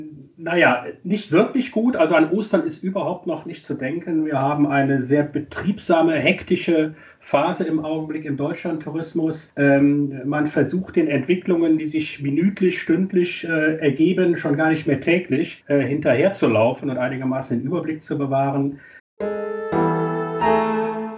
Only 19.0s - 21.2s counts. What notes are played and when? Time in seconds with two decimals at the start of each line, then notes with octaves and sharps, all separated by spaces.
19.20 G#3 A4
19.72 E3 G3 B3
20.41 A3 G#4 A#5